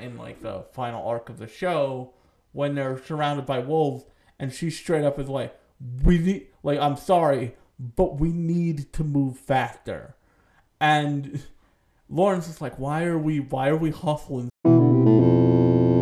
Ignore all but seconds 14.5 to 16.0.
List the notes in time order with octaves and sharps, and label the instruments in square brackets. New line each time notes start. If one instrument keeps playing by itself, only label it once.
[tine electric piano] B2 B3 E4 [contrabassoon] E3
[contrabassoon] D3
C3
A2
F2